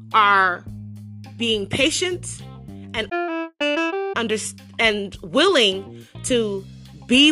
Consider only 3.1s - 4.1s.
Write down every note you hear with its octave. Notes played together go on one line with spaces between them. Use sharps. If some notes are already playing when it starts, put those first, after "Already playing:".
F4
E4
D4
E4
G4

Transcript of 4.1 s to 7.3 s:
under and willing to be